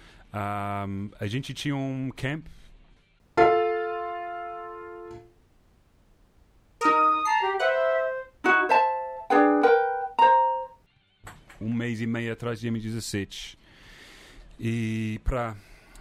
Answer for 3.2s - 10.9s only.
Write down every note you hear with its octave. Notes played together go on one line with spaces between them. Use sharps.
F4 A4 F5
D#4 A#4 D#6
A5 A#5 C7
G4
B4 C5 E5 F#5
D#4 E4 F#4
C5 E5 A5
D4 G#4 B4 G5
A#4 B4 G5
C5 A#5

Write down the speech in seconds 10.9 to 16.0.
um mês e meio atrás de M17. E para